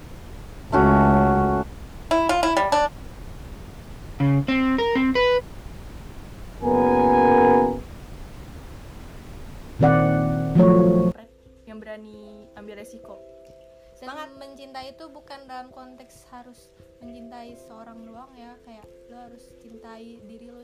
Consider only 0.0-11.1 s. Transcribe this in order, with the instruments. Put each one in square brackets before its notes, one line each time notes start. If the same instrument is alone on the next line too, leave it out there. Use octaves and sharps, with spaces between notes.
[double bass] C#2 [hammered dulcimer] A3 C#4 F#4
[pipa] E4
F4
E4
G3
D4
[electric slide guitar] C#3
C4
A#4
C4
B4
[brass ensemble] F#1 F#2 B3 A#4 G#5
[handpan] A#2 D#3 C4 D5 F#5
F3 F#3 A3 C#5